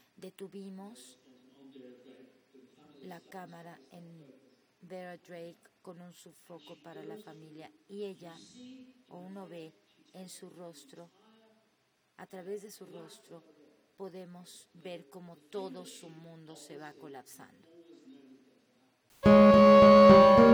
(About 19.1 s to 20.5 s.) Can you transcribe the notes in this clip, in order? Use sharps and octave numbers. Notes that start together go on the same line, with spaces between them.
G#3 C#5
G#3
G#3
G3
A#3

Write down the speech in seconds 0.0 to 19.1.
detuvimos la cámara en Vera Drake con un sofoco para la familia y ella, o uno ve en su rostro, a través de su rostro, podemos ver cómo todo su mundo se va colapsando.